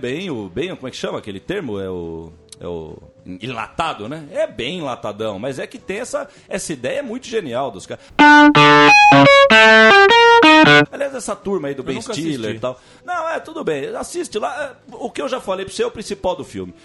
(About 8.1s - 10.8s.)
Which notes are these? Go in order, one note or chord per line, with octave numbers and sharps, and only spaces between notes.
D4
D3
G#5
C#3
C#5
A3
G4
A#4
D#4
D3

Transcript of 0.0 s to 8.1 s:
Bem, o, bem, como é que chama aquele termo? É o. É o. Enlatado, né? É bem enlatadão, mas é que tem essa, essa ideia muito genial dos caras.